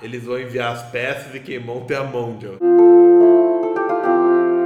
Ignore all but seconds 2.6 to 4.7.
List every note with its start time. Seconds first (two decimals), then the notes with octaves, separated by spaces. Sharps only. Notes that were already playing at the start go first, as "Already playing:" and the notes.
Already playing: F3 C4 F4 C5
2.78 A4
3.20 A3 E4
3.63 A4
3.76 G4
3.89 F4
4.03 F3 C4 F4 G4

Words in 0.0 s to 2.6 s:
Eles vão enviar as peças e quem monta é a Mondial.